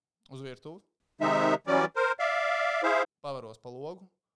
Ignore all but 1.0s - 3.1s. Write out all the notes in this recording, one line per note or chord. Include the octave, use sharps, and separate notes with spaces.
C3 D#3 G#3 D#4 E5
E3 F#3 G3 C#4 D5
A#4 C5
D5 E5 F5
E4 G#4 C5 E5 F5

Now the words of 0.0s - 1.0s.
uz virtuvi,